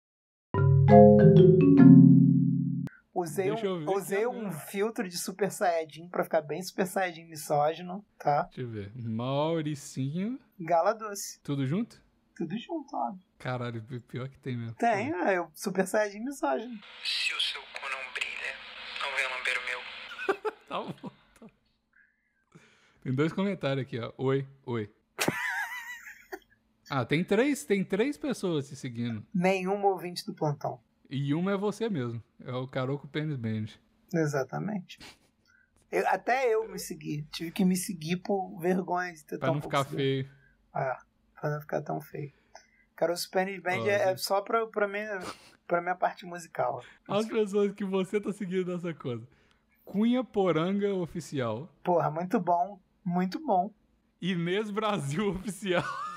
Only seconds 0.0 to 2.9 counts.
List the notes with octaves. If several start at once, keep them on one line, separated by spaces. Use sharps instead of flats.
G2 C#3
G#3 G#4 C5 F5
D#3 E3 G4
F4 F#4
C#4
C#3 F3 A3 A#3 C4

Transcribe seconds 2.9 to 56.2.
Usei, um, usei um filtro de Super Saiyajin pra ficar bem Super Saiyajin misógino, tá? Deixa eu ver. Mauricinho. Galadoce. Tudo junto? Tudo junto, óbvio. Caralho, pior que tem mesmo. Tem, é, eu Super Saiyajin misógino. Se o seu cu não brilha, não venha lamber o meu. Tá bom. tá. Tem dois comentários aqui, ó. Oi, oi. ah, tem três, tem três pessoas te seguindo. Nenhum ouvinte do plantão. E uma é você mesmo. É o Caroco Pênis Band. Exatamente. Eu- até eu me segui. Tive que me seguir por vergonha de ter Pra não ficar feio. É, pra não ficar tão feio. Cara, o Super Band é, é só pra, pra, minha, pra minha parte musical. As pessoas que você tá seguindo nessa coisa. Cunha Poranga Oficial. Porra, muito bom. Muito bom. Inês Brasil Oficial.